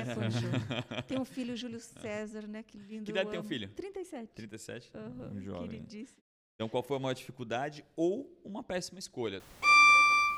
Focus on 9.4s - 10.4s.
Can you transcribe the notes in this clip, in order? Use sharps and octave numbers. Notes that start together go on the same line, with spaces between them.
D6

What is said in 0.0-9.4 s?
Né, Pancho? Tem um filho, Júlio César, né? Que lindo. Que idade tem amo. filho? 37. 37? Aham, Um jovem. né? queridíssimo. Então, qual foi a maior dificuldade ou uma péssima escolha?